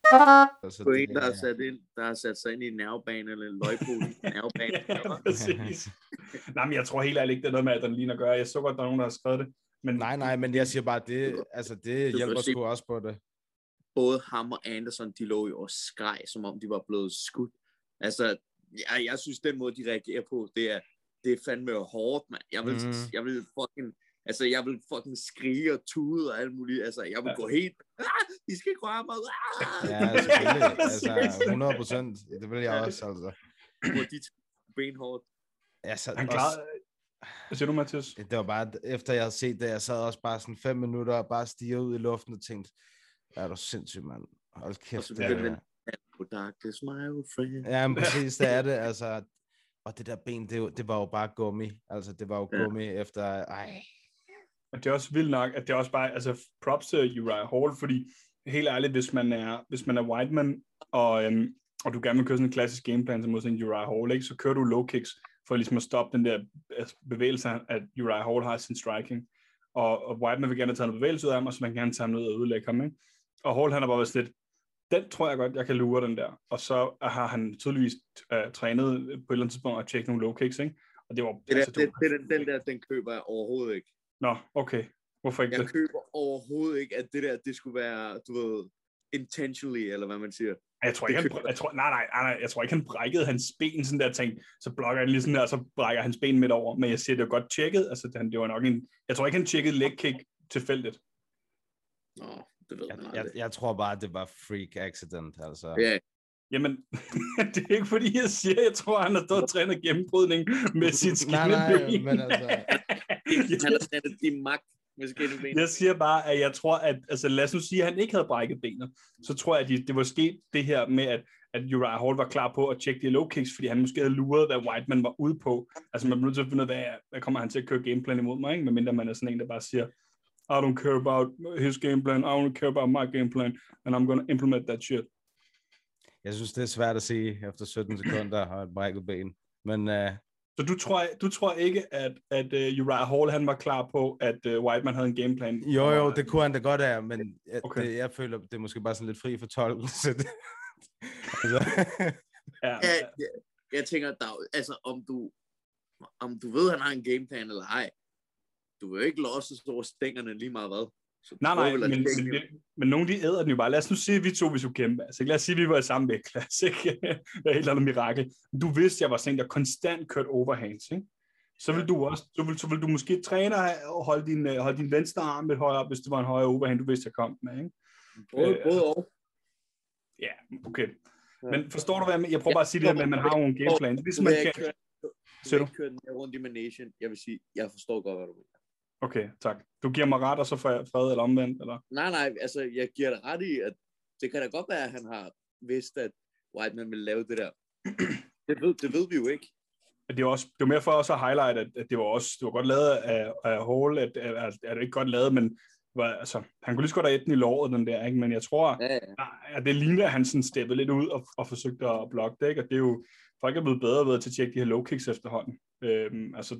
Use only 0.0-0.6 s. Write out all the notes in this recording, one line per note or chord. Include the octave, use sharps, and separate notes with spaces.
D#5
C4
D4
C#4